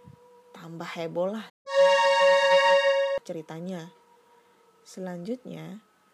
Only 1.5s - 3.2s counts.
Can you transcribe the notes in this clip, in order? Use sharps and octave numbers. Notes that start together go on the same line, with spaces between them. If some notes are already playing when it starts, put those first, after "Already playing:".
C#5 A#5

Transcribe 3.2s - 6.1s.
ceritanya. Selanjutnya,